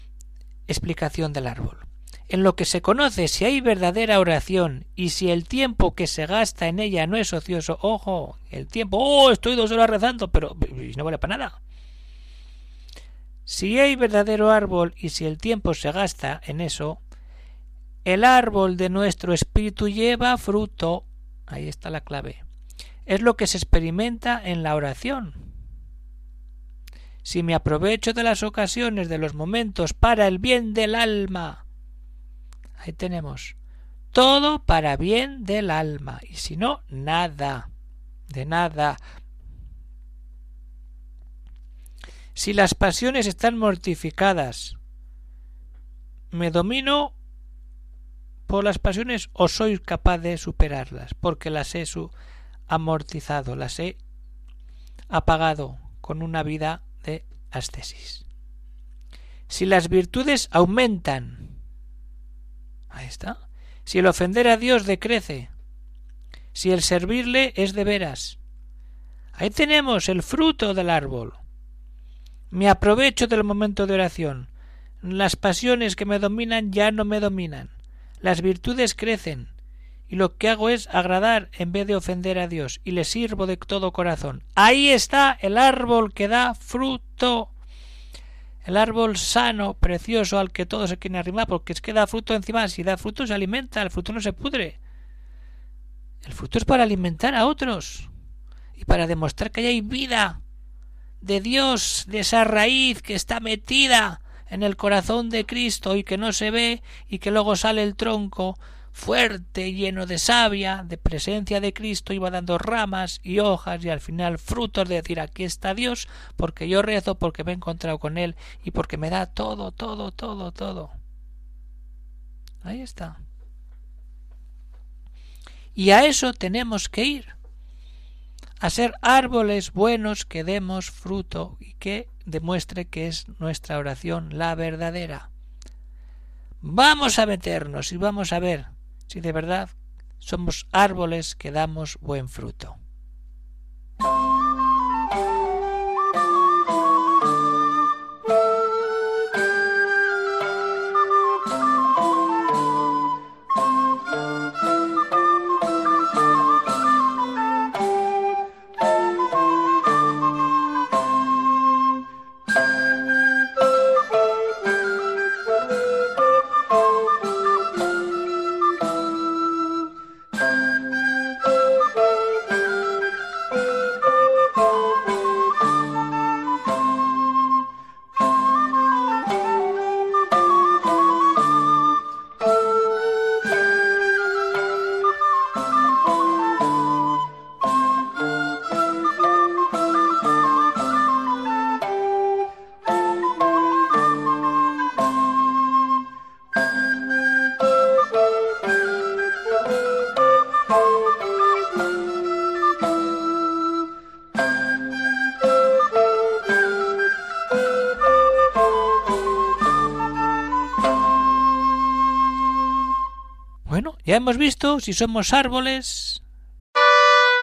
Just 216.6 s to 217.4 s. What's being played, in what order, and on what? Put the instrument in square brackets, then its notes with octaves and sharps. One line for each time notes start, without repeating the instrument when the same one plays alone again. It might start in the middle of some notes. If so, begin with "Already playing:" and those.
[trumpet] B4 [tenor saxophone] D5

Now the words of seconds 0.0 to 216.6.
explicación del árbol. En lo que se conoce si hay verdadera oración y si el tiempo que se gasta en ella no es ocioso, ojo, el tiempo, oh, estoy dos horas rezando, pero no vale para nada. Si hay verdadero árbol y si el tiempo se gasta en eso, el árbol de nuestro espíritu lleva fruto. Ahí está la clave. Es lo que se experimenta en la oración. Si me aprovecho de las ocasiones, de los momentos, para el bien del alma. Ahí tenemos. Todo para bien del alma. Y si no, nada. De nada. Si las pasiones están mortificadas, me domino las pasiones o soy capaz de superarlas, porque las he amortizado, las he apagado con una vida de ascesis. Si las virtudes aumentan, ahí está. Si el ofender a Dios decrece, si el servirle es de veras, ahí tenemos el fruto del árbol. Me aprovecho del momento de oración. Las pasiones que me dominan ya no me dominan las virtudes crecen, y lo que hago es agradar en vez de ofender a Dios, y le sirvo de todo corazón. Ahí está el árbol que da fruto. El árbol sano, precioso, al que todos se quieren arrimar, porque es que da fruto encima. Si da fruto se alimenta, el fruto no se pudre. El fruto es para alimentar a otros y para demostrar que hay vida de Dios, de esa raíz que está metida en el corazón de Cristo y que no se ve y que luego sale el tronco fuerte, lleno de savia, de presencia de Cristo, iba dando ramas y hojas y al final frutos de decir aquí está Dios, porque yo rezo, porque me he encontrado con Él y porque me da todo, todo, todo, todo. Ahí está. Y a eso tenemos que ir, a ser árboles buenos que demos fruto y que demuestre que es nuestra oración la verdadera. Vamos a meternos y vamos a ver si de verdad somos árboles que damos buen fruto. Ya hemos visto si somos árboles